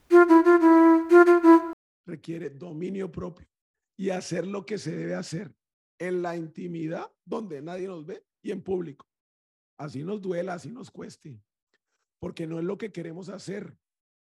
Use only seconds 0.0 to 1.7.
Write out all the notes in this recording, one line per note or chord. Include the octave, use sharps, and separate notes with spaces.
F4
E4
F4
E4
F4
F4
E4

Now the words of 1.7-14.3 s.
requiere dominio propio y hacer lo que se debe hacer en la intimidad donde nadie nos ve y en público. Así nos duela, así nos cueste, porque no es lo que queremos hacer.